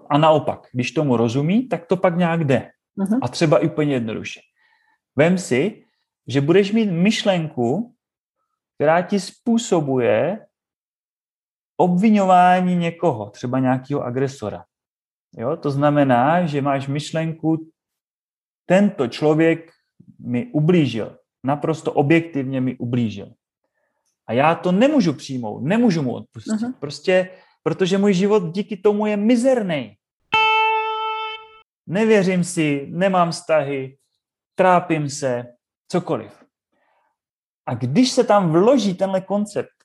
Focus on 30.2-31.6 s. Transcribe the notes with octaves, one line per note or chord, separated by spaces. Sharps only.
A4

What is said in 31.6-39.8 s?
Nevěřím si, nemám vztahy, trápím se, cokoliv. A když se tam vloží tenhle koncept